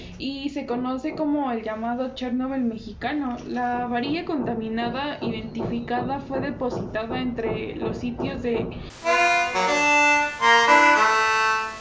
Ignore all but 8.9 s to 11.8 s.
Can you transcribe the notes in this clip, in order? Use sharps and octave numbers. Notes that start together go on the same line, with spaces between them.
B3 F4
F#3 A#3
D4 A5
A#3 A#5 C6
D4 E4 B4
A3